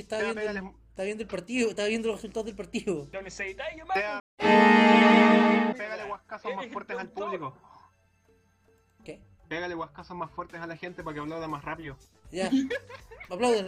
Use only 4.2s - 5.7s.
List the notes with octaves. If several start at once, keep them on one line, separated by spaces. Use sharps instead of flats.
G#3 A#3 D#4 G#4 A4